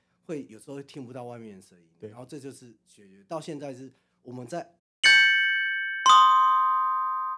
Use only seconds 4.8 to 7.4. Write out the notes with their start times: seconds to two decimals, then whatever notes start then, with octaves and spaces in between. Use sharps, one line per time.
5.04 G6 A6 C#7 F#7
6.06 C6 D#6